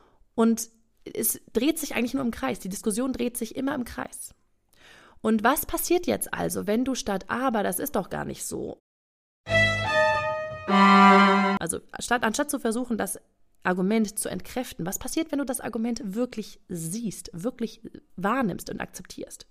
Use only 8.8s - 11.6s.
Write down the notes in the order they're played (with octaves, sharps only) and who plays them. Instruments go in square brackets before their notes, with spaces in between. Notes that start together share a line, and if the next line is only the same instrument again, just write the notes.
[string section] G#1 E5
D#5 A5
D#5
[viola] G3 [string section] F#5 B5 C6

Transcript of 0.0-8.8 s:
Und es dreht sich eigentlich nur im Kreis. Die Diskussion dreht sich immer im Kreis. Und was passiert jetzt also, wenn du statt aber, das ist doch gar nicht so,